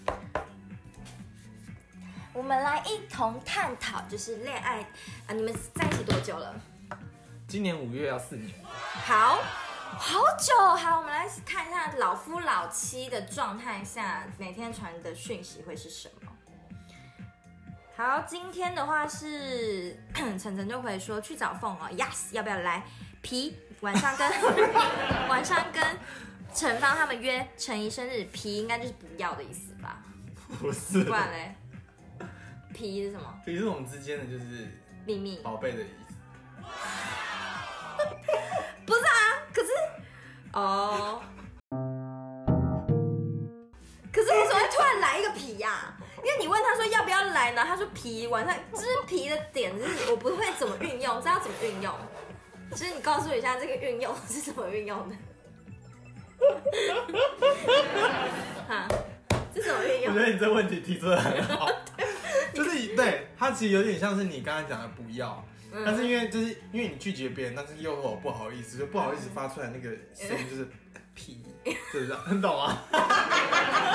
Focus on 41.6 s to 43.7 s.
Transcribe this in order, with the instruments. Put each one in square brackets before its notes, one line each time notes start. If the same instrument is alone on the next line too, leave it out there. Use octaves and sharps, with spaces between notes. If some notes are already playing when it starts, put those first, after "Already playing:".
[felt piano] C3
[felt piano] F1 B1 [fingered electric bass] E2 C3
[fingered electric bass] A2 D3 E3 [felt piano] A#3